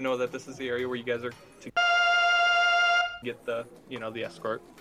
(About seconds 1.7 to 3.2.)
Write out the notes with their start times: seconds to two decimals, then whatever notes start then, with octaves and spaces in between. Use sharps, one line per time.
1.77 F5